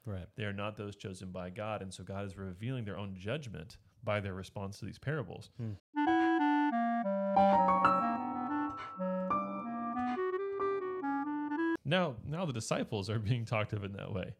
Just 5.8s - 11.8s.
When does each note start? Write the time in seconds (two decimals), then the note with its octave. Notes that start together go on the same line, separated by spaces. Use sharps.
5.96 D4
6.07 E4 F#5
6.39 D4
6.72 A#3
7.04 G3
7.36 G3 G5
7.53 A#5
7.58 F#3
7.68 C#6
7.80 F#3 E6
8.01 A#3
8.18 B3
8.34 B3
8.49 D4
8.98 F#3
9.30 G3 D6
9.62 A#3
9.95 B3
10.17 F#4
10.32 F#4
10.38 G4
10.60 G4 D6
10.80 F#4
11.02 C#4
11.25 D4
11.50 D4
11.57 E4